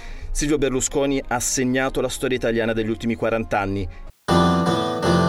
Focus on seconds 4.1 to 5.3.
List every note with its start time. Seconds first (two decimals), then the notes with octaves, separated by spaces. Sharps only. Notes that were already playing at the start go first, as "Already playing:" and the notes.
4.29 F2 E3 G3 B3 D4
4.66 A2 E3 B3
5.03 F2 C3 E3 A3 D4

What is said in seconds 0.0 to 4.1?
Silvio Berlusconi ha segnato la storia italiana degli ultimi 40 anni,